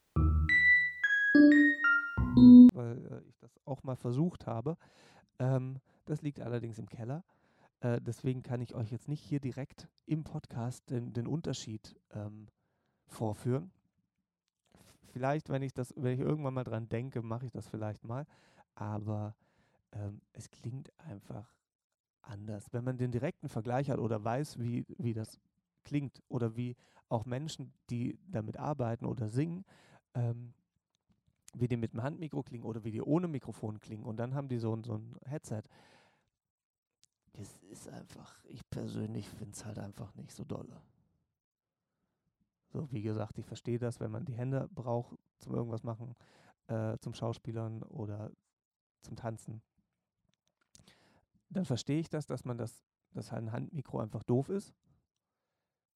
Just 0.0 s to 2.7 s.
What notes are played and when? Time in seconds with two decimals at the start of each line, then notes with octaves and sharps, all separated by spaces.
0.16 D#2
0.49 B6
1.04 G#6
1.35 D4
1.52 A#6
1.84 F6
2.18 B1
2.37 B3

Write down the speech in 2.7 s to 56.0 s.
weil äh, ich das auch mal versucht habe. Ähm, das liegt allerdings im Keller. Äh, deswegen kann ich euch jetzt nicht hier direkt im Podcast den, den Unterschied ähm, vorführen. Vielleicht, wenn ich das, wenn ich irgendwann mal dran denke, mache ich das vielleicht mal. Aber ähm, es klingt einfach anders. Wenn man den direkten Vergleich hat oder weiß, wie, wie das klingt oder wie auch Menschen, die damit arbeiten oder singen, ähm, wie die mit dem Handmikro klingen oder wie die ohne Mikrofon klingen und dann haben die so, so ein Headset das ist einfach, ich persönlich finde es halt einfach nicht so dolle. So, wie gesagt, ich verstehe das, wenn man die Hände braucht zum irgendwas machen, äh, zum Schauspielern oder zum Tanzen. Dann verstehe ich das, dass man das, dass halt ein Handmikro einfach doof ist.